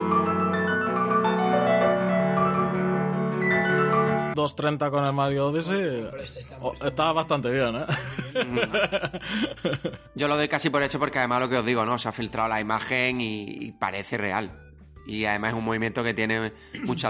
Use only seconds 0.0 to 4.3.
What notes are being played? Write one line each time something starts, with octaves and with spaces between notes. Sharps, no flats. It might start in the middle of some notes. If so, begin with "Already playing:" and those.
Already playing: F#2 E3 A3 B5
F#1 D6
F#2 E6
E6
A3 A6
B2 F#6
E6
B1
D6
A3
D6
B1 A5
F#5
B2
D5
B1
E5
D2 D5
F#3
E5
D3
E1 D6
E6
D2 D6
F#3
D3
A3
F#3
B6
D2 A6
D3 F#6
E6
A3 D6
D2